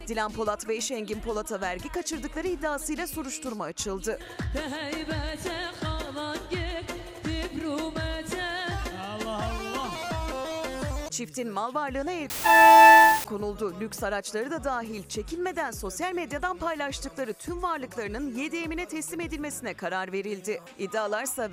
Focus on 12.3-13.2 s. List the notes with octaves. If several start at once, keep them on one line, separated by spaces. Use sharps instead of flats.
E4 A5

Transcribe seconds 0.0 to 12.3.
Dilan Polat ve eşi Engin Polat'a vergi kaçırdıkları iddiasıyla soruşturma açıldı. Çiftin mal varlığına el